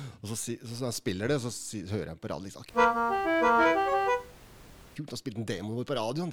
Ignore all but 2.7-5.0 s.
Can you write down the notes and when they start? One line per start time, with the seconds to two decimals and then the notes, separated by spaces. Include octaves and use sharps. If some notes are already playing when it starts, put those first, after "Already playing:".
2.76 A#3 B4
2.94 A#3
3.10 G4
3.25 E4
3.42 A#3 B4
3.58 E4 A#4
3.65 B4
3.75 G4
3.87 C#5
3.92 G4
4.07 B4